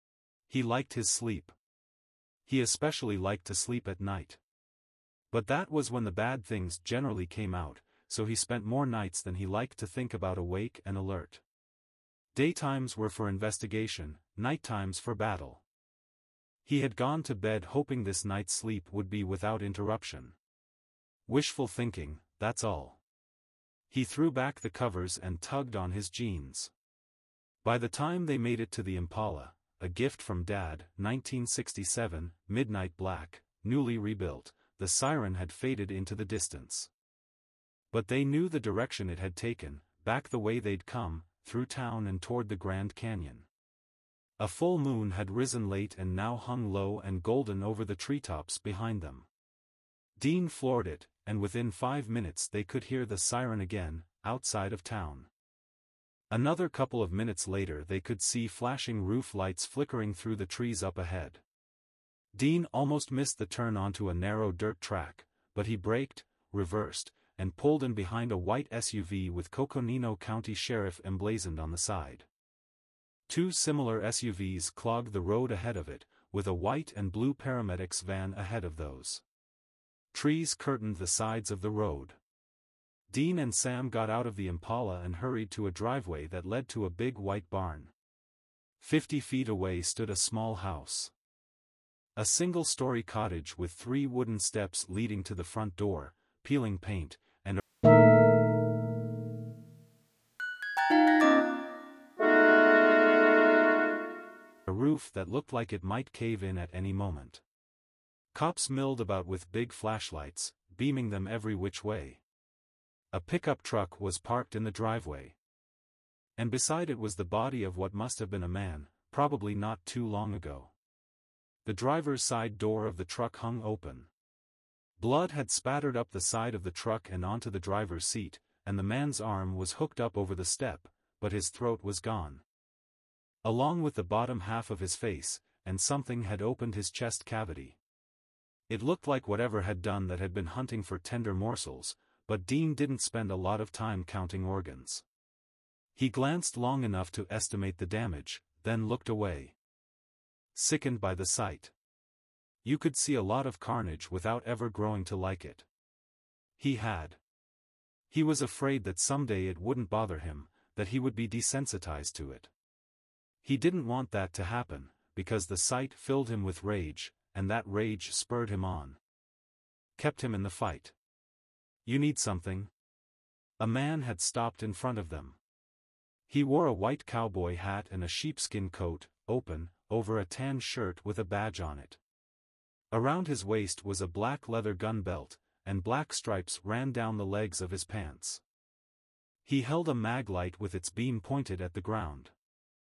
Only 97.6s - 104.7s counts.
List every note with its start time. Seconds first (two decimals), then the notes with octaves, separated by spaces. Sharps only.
97.83 A#2 D#3 A3 A#4 E5
100.40 F#6
100.62 G#6
100.77 G5 A#5 F#6 G#6 A6
100.90 D#4 F4 F5 A#5
101.07 F#6 G#6 A#6
101.20 B3 C#4 D#5 D6 A6
102.20 G#3 A3 B3 D#4 F4 F#4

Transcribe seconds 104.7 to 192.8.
a roof that looked like it might cave in at any moment. Cops milled about with big flashlights, beaming them every which way. A pickup truck was parked in the driveway. And beside it was the body of what must have been a man, probably not too long ago. The driver's side door of the truck hung open. Blood had spattered up the side of the truck and onto the driver's seat, and the man's arm was hooked up over the step, but his throat was gone. Along with the bottom half of his face, and something had opened his chest cavity. It looked like whatever had done that had been hunting for tender morsels, but Dean didn't spend a lot of time counting organs. He glanced long enough to estimate the damage, then looked away. Sickened by the sight. You could see a lot of carnage without ever growing to like it. He had. He was afraid that someday it wouldn't bother him, that he would be desensitized to it. He didn't want that to happen, because the sight filled him with rage, and that rage spurred him on. Kept him in the fight. You need something? A man had stopped in front of them. He wore a white cowboy hat and a sheepskin coat, open, over a tan shirt with a badge on it. Around his waist was a black leather gun belt, and black stripes ran down the legs of his pants. He held a mag light with its beam pointed at the ground.